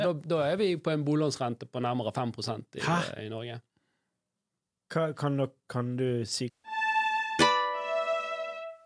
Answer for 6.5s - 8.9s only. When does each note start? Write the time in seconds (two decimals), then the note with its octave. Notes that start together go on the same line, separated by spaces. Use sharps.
6.71 A5
7.39 B4 D5 B5
7.76 E5